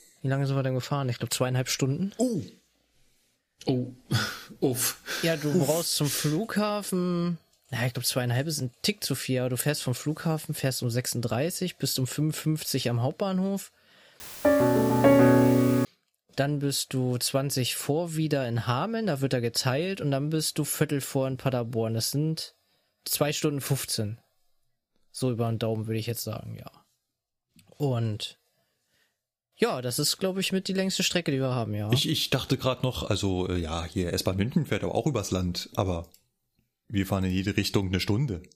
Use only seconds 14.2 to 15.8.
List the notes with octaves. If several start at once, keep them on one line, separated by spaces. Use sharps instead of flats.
C#4 D5
B2
A3
B2
C#4 C#5
B2